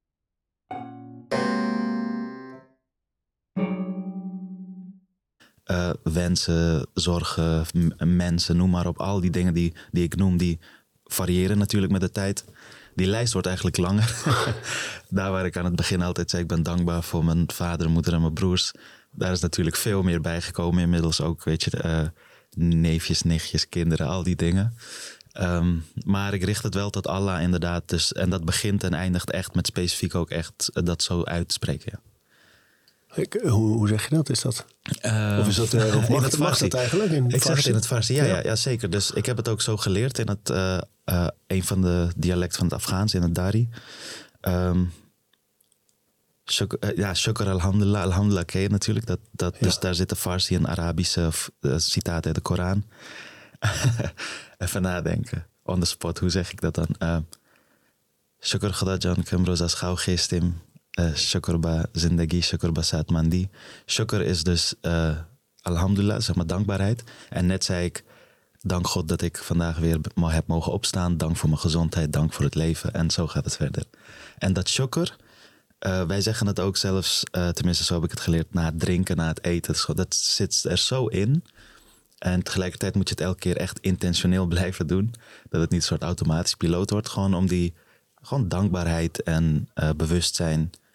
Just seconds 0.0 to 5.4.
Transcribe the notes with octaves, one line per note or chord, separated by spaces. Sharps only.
A#2 C#4 F#5
C3 G#3 A#3 F#4 A4 B4 C#5
F#3 G3 D#4 G#4 C#5 D5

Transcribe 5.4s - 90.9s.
uh, wensen, zorgen, mensen, noem maar op. Al die dingen die, die ik noem, die variëren natuurlijk met de tijd. Die lijst wordt eigenlijk langer. Daar waar ik aan het begin altijd zei, ik ben dankbaar voor mijn vader, moeder en mijn broers. Daar is natuurlijk veel meer bijgekomen inmiddels ook, weet je, uh, neefjes, nichtjes, kinderen, al die dingen. Um, maar ik richt het wel tot Allah inderdaad. Dus, en dat begint en eindigt echt met specifiek ook echt dat zo uitspreken. Ja. Ik, hoe, hoe, zeg je dat? Is dat? Uh, of is dat uh, of mag, in het mag dat eigenlijk? In ik zeg het in het Farsi, ja, ja. Ja, ja, zeker. Dus ik heb het ook zo geleerd in het, uh, een van de dialecten van het Afghaans, in het Dari. Um, Shuk, ja, shukr alhamdulillah. Alhamdulillah ken je natuurlijk. Dat, dat, ja. Dus daar zitten Farsi en Arabische citaten uit de Koran. Even nadenken. On the spot, hoe zeg ik dat dan? Uh, shukr khuda jan kemroz as gauw geestim. Uh, shukr ba zindagi, shukr ba saat mandi. Shukr is dus uh, alhamdulillah, zeg maar dankbaarheid. En net zei ik, dank God dat ik vandaag weer heb mogen opstaan. Dank voor mijn gezondheid, dank voor het leven. En zo gaat het verder. En dat shukr, wij zeggen het ook zelfs, tenminste zo heb ik het geleerd, na het drinken, na het eten. Dat zit er zo in. En tegelijkertijd moet je het elke keer echt intentioneel blijven doen. Dat het niet een soort automatisch piloot wordt. Gewoon om die gewoon dankbaarheid en uh, bewustzijn